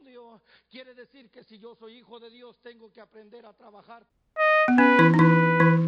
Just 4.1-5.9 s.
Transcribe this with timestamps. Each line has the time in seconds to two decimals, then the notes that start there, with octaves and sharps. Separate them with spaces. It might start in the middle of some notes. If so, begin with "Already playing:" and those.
4.38 D#5
4.68 B3
4.78 C#4 B4
4.99 E3 E4
5.14 D#4
5.19 E3 E4 B4
5.60 E3 E4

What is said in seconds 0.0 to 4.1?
Dios, quiere decir que si yo soy hijo de Dios tengo que aprender a trabajar